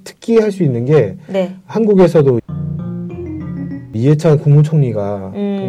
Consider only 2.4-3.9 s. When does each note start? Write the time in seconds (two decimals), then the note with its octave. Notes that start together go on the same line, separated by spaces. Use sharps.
2.49 F2 D3 F3
2.79 A#2 F3
3.10 F2 C3 E3 F4
3.26 D#4
3.40 E2 C#3 F3 D4
3.57 C#4
3.71 B2 C#4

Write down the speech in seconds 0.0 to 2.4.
특이할 수 있는 게 네. 한국에서도